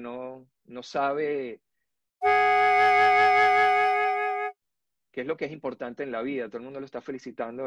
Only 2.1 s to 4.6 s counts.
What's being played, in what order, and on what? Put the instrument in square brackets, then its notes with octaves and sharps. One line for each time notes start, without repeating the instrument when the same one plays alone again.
[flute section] G#4 F#5